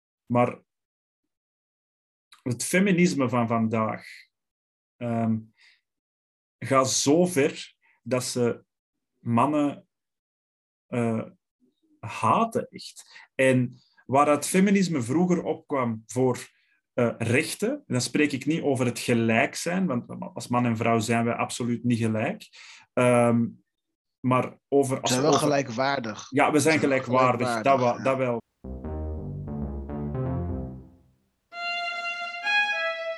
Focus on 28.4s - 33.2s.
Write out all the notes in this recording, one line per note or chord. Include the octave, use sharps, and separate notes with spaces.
C2
D#2
G1
D2
C#2
D2
C3
F2
C2
F5
F5
G#5
E5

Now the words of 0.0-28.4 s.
maar het feminisme van vandaag ehm, gaat zo ver dat ze mannen eh, haten, echt. En waar het feminisme vroeger opkwam voor eh, rechten, en dan spreek ik niet over het gelijk zijn, want als man en vrouw zijn wij absoluut niet gelijk. Ehm, maar over... We zijn wel over- gelijkwaardig. Ja, we zijn gelijkwaardig, dat, wel, dat wel.